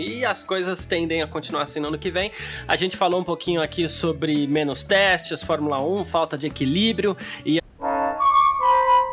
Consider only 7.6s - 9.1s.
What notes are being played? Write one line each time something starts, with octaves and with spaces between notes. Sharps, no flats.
C#4 D#4 A4 B4 F5 A5
C#6 D6
C5 A#5 B5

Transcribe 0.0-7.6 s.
E as coisas tendem a continuar assim no ano que vem. A gente falou um pouquinho aqui sobre menos testes, Fórmula 1, falta de equilíbrio, e